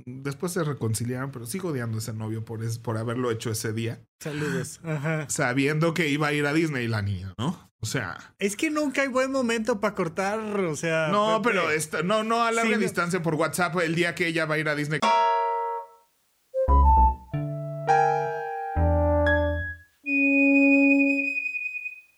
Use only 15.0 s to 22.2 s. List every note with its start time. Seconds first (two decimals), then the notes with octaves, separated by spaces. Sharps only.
15.02 A#4 C#5 E5
16.54 C5
16.68 C#2 B5
16.84 A5
16.97 B1
17.34 D3 E5
17.87 A#4 G5 G#5
18.76 E2 D4
19.27 G#6
20.06 C#4 D#7